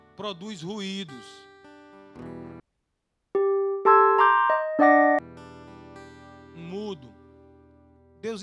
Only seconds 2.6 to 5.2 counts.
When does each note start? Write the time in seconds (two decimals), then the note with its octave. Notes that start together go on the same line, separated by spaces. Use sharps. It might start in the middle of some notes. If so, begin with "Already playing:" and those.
3.35 G4
3.85 G4 A4 A5 C6 E6 G#6
4.19 A#5 C6 D6 G6
4.50 D#5
4.79 D4 D5 D#5 F#5 D6 A#6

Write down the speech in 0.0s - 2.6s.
produz ruídos,